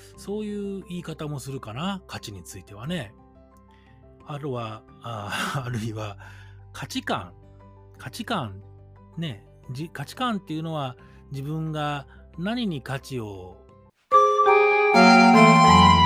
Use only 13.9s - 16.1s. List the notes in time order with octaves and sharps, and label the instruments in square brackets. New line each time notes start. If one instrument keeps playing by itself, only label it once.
[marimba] G#4 C5 [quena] D6
[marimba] G4 A#5 [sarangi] G#4 [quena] G5
[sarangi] F#3 [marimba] A#3 [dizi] F5
[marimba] E3 E5 F5 [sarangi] A3 [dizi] C6
[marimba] F2 F#3 G#5 [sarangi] B5